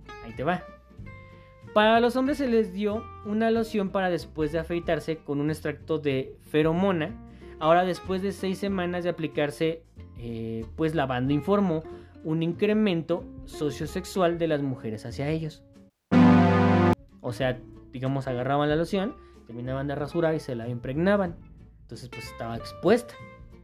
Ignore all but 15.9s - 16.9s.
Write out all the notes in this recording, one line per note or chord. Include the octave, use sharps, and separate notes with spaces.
G2 F3 B3